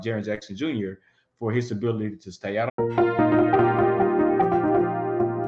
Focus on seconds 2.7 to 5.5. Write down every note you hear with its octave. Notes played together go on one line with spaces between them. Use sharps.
A#2 A#4
F4
A#2 D#4
D#4
F4
G4
A#2 F4
F4
G3 G4
D#4
F3 G4
F4
D#4
F4
F3
A#2 F4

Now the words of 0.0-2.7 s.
Jaren Jackson Jr. for his ability to stay out